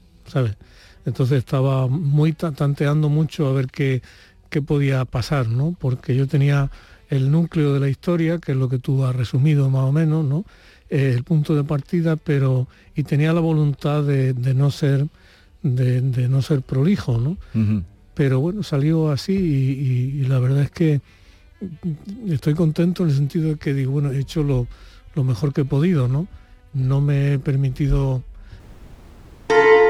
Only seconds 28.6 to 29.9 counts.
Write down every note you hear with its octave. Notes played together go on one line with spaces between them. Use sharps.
F4 A4 A#5 B5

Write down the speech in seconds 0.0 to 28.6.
¿sabes? Entonces estaba muy ta- tanteando mucho a ver qué, qué podía pasar, ¿no? Porque yo tenía el núcleo de la historia, que es lo que tú has resumido más o menos, ¿no? Eh, el punto de partida, pero y tenía la voluntad de, de no ser de, de no ser prolijo, ¿no? Pero bueno, salió así y, y- y la verdad es que estoy contento en el sentido de que digo, bueno, he hecho lo, mejor que he podido, ¿no? No me he permitido